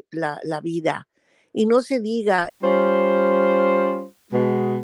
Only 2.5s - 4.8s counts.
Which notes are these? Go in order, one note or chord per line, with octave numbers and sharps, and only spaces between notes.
G3 C#4 F4 C5
B2 G#3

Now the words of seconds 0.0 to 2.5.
la, vida. Y no se diga